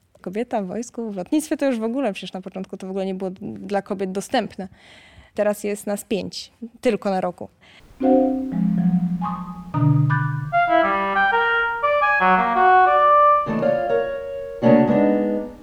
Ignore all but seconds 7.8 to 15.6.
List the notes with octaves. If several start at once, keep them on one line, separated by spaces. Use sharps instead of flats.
C4 D4 F#4 C5 F5 F#5
F3 G#3
F3 F#3
G#5 A5 C6 C#6 D#6
B2 D3 D#3 D4 A#5 D#6
B5 D6 F#6 G6 A6
F5
E4
G3
G5
A#4
D5
G#5
F#3
A#3
F#4
D5
C#3 E3 A3 A4 D#5
F4 C#5 D5 F5
A#4 C#5
C#3 A3 A#3 C#4 D4 F#4
G#3 A3 B3 D4 D#4